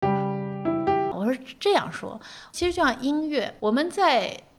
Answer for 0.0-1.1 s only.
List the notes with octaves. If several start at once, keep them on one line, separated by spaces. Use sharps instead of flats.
C#3 G3 G4
E4
G4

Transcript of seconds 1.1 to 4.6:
我说这样说，其实就像音。音乐，我们在。